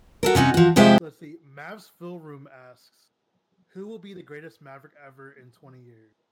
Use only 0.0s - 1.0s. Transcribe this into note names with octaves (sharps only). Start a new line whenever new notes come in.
F#4 A4 A#4
C3 C#4 D#4 F#4
F3 F#4
C3 F3 G#3 G4 C5 E5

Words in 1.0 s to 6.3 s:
So let's see. Mavs Film Room asks, "Who will be the greatest Maverick ever in 20 years?"